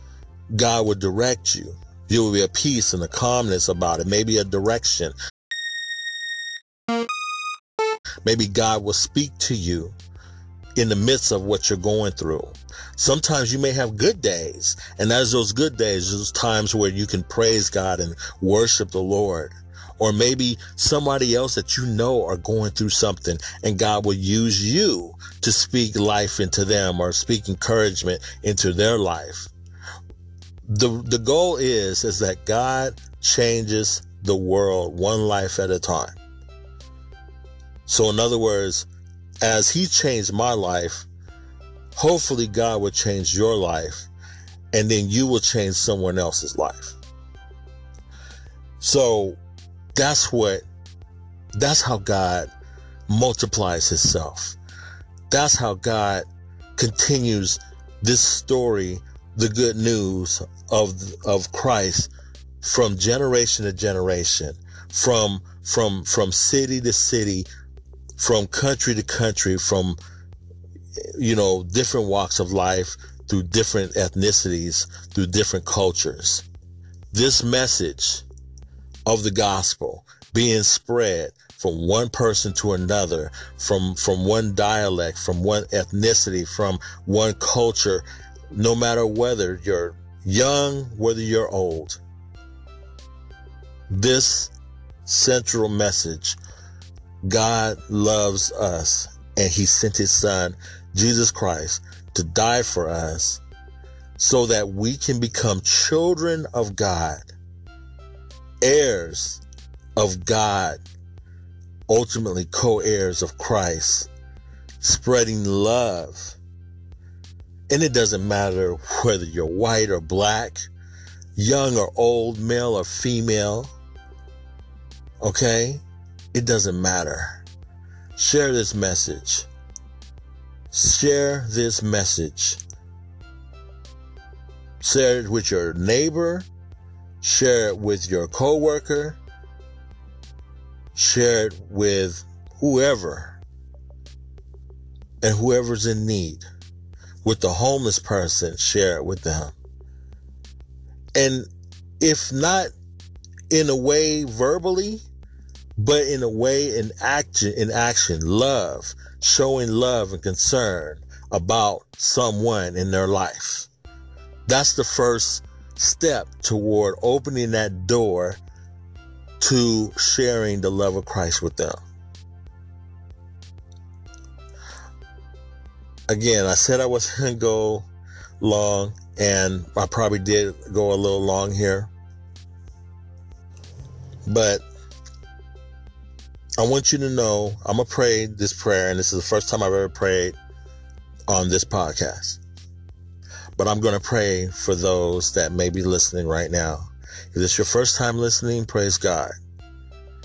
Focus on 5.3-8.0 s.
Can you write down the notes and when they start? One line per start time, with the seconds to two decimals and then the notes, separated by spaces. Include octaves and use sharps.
5.51 A#6
6.88 A#3
7.09 D#6
7.79 A4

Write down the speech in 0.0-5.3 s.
God will direct you. There will be a peace and a calmness about it. Maybe a direction.